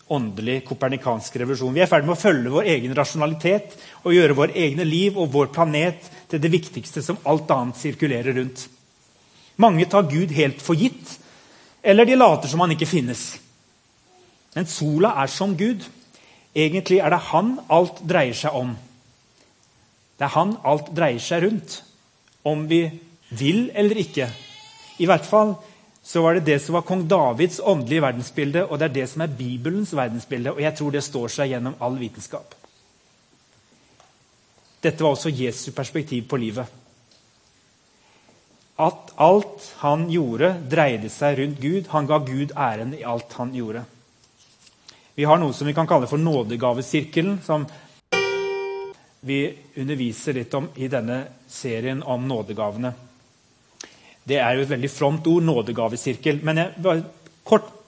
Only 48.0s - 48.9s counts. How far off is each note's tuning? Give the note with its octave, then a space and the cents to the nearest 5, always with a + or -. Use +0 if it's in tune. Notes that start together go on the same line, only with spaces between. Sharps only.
G4 +0 A#4 +30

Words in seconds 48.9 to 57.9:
vi underviser litt om i denne serien om nådegavene. Det er jo et veldig fromt ord, nådegavesirkel. Men jeg vil kort